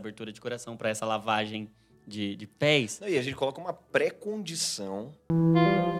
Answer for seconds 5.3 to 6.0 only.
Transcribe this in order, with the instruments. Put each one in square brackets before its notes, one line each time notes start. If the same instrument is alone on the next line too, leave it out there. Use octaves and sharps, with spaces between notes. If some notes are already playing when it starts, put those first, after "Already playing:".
Already playing: [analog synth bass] E3
[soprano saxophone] F4
[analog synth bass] G3
F3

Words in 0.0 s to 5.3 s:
abertura de coração, para essa lavagem de, de pés. Não, E a gente coloca uma pré-condição.